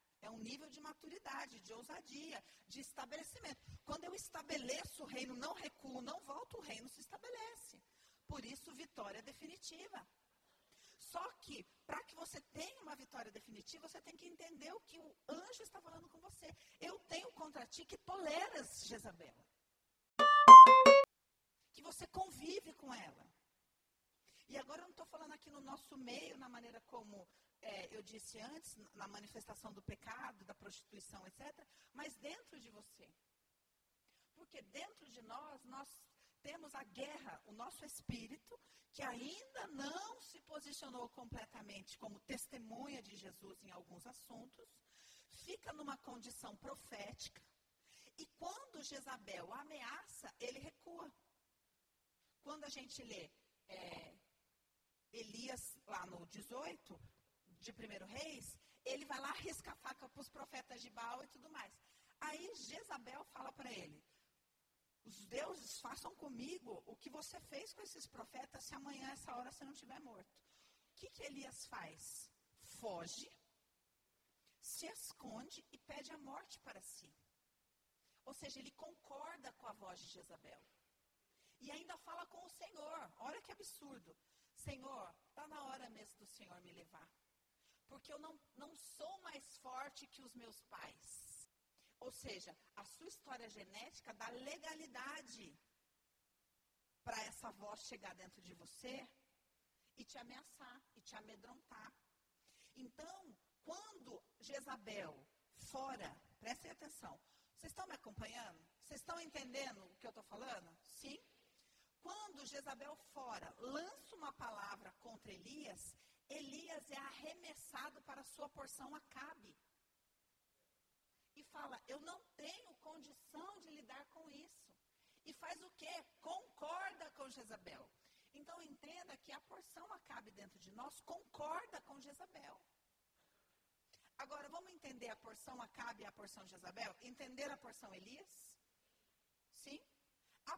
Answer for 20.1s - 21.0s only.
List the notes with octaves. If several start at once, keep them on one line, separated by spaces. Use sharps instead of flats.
D5
C6
C5
C#5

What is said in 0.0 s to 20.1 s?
É um nível de maturidade, de ousadia, de estabelecimento. Quando eu estabeleço o reino, não recuo, não volto, o reino se estabelece. Por isso, vitória definitiva. Só que, para que você tenha uma vitória definitiva, você tem que entender o que o anjo está falando com você. Eu tenho contra ti que toleras Jezabel